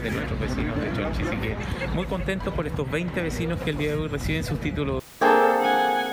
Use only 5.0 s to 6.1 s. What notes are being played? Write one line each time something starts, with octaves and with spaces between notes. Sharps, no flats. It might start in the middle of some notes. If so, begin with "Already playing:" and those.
A#3 C4 D4 G#4 A4
F#5 G#5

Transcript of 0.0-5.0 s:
de nuestros vecinos de Chonchi. Así que muy contento por estos 20 vecinos que el día de hoy reciben sus títulos de